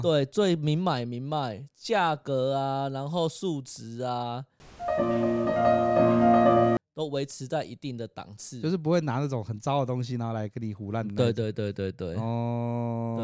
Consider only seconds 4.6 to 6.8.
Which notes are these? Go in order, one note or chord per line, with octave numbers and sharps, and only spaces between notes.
F5
D#5
A#2 F3 D5
D#5
A#2 F3 D#5
F5
D#5
A#2 F3 D#5
F5
D#5
A#2 F3 D5